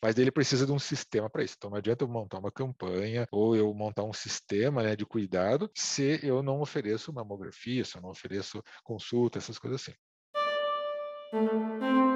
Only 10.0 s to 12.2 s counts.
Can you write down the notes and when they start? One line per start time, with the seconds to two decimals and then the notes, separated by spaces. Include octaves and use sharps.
10.35 D5
11.33 A3
11.81 C4